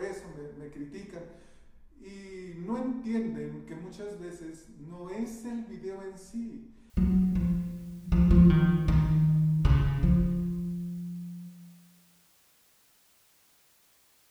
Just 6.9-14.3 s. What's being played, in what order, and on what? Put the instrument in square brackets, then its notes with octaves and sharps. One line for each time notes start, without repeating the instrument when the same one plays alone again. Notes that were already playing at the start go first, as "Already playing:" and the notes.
[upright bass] F#3
F3
F3
F3
D#3
D#3
C#3
F3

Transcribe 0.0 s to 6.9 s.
eso me, me critican y no entienden que muchas veces no es el video en sí.